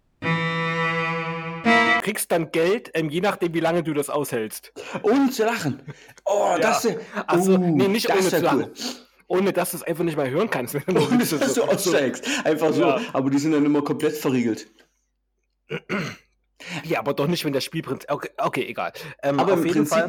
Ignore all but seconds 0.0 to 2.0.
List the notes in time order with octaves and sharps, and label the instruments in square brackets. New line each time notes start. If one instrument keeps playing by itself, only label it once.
[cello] E3
A#3 E4